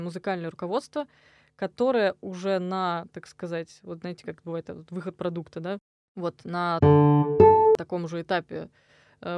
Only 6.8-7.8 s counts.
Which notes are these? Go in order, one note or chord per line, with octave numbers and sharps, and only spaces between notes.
D3
A4